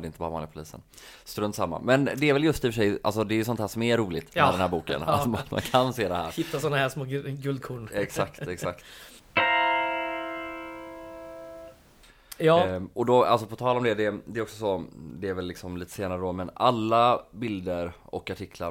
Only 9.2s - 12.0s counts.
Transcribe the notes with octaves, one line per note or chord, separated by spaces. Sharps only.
E4 C5 F5 A#5